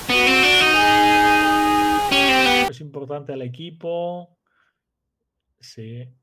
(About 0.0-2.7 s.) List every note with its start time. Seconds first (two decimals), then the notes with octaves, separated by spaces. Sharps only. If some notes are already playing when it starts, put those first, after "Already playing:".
0.09 B3 F#4
0.27 C4
0.43 D4
0.61 D#4
0.77 G#4
1.44 G#4
2.12 C#4 G4
2.29 C4
2.45 B3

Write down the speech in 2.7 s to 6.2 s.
Es importante al equipo, sí,